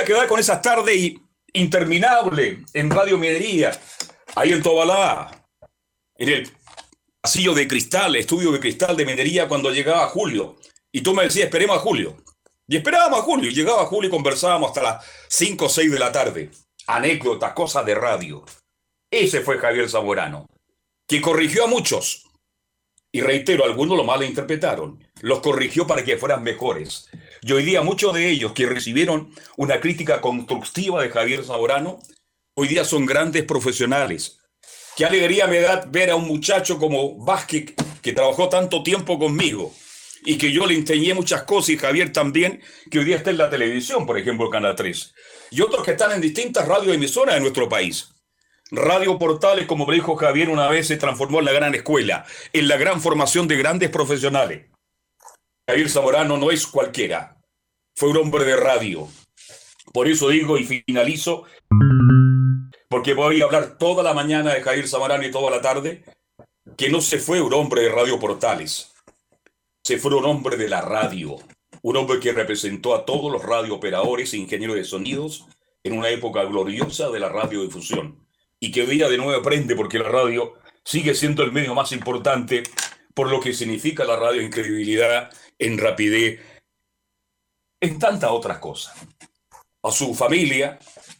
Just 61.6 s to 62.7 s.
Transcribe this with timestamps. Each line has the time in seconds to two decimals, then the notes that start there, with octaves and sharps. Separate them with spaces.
61.72 G#2
61.81 C#3
61.90 C3
62.00 B2
62.09 C3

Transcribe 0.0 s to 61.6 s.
a quedar con esa tarde interminable en Radio Minería, ahí en Tobalá, en el pasillo de cristal, estudio de cristal de minería cuando llegaba Julio. Y tú me decías, esperemos a Julio. Y esperábamos a Julio. Llegaba Julio y conversábamos hasta las 5 o 6 de la tarde. Anécdotas, cosas de radio. Ese fue Javier Zamorano, que corrigió a muchos. Y reitero, algunos lo malinterpretaron. Los corrigió para que fueran mejores. Y hoy día muchos de ellos que recibieron una crítica constructiva de Javier Zamorano, hoy día son grandes profesionales. Qué alegría me da ver a un muchacho como Vázquez, que trabajó tanto tiempo conmigo, y que yo le enseñé muchas cosas y Javier también, que hoy día está en la televisión, por ejemplo, Canal 3, y otros que están en distintas radioemisoras de nuestro país. Radio Portales, como me dijo Javier una vez, se transformó en la gran escuela, en la gran formación de grandes profesionales. Javier Zamorano no es cualquiera, fue un hombre de radio. Por eso digo y finalizo,